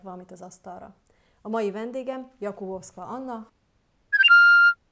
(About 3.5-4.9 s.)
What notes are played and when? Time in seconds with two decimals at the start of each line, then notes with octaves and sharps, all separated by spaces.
4.13 G#6
4.18 G6
4.24 F7
4.29 F6